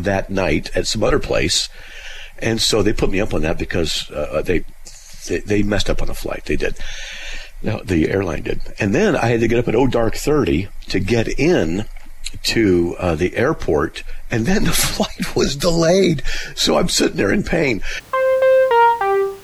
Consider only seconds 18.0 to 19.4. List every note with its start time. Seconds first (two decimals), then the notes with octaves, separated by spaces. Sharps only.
18.13 C5
18.42 C5
18.71 A#4
19.01 G4